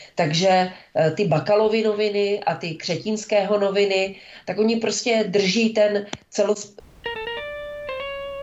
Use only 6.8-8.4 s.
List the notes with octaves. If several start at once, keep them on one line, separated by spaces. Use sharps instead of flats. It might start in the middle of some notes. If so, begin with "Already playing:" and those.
A#4
A4
A#4
D5
C5
C#5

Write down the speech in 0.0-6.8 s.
Takže eh, ty Bakalovy noviny a ty Křetínského noviny, tak oni prostě drží ten celos,